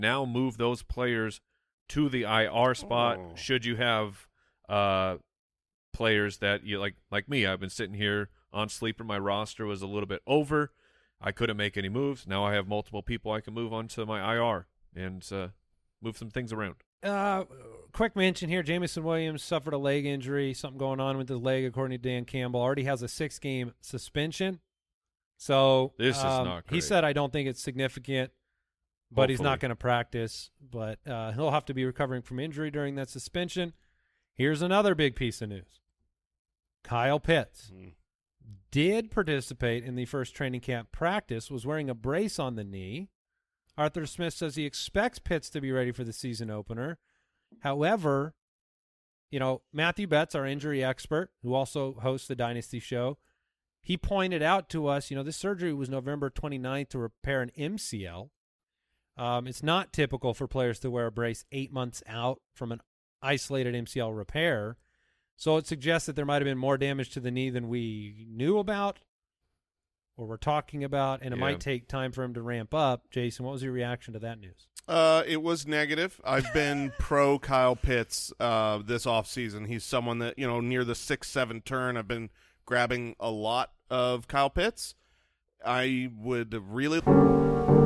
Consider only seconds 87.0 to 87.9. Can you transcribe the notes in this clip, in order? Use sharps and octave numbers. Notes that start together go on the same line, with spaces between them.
D3 G3 A#3 C#4
D3 G3 A#3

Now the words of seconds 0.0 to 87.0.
now move those players to the IR spot Oh. should you have uh players that you like like me. I've been sitting here on sleeper. My roster was a little bit over. I couldn't make any moves. Now I have multiple people I can move onto my IR and uh, move some things around. Uh, quick mention here: Jameson Williams suffered a leg injury. Something going on with his leg, according to Dan Campbell. Already has a six-game suspension. So This is um, not He said, "I don't think it's significant, but he's not going to practice. But uh, he'll have to be recovering from injury during that suspension." Here's another big piece of news: Kyle Pitts Mm. did participate in the first training camp practice. Was wearing a brace on the knee. Arthur Smith says he expects Pitts to be ready for the season opener. However, you know, Matthew Betz, our injury expert, who also hosts the Dynasty show, he pointed out to us, you know, this surgery was November 29th to repair an MCL. Um, it's not typical for players to wear a brace eight months out from an isolated MCL repair. So it suggests that there might have been more damage to the knee than we knew about or were talking about, and it Yeah. might take time for him to ramp up. Jason, what was your reaction to that news? Uh, it was negative. I've been pro Kyle Pitts uh, this offseason. He's someone that, you know, near the 6 7 turn, I've been grabbing a lot of Kyle Pitts. I would really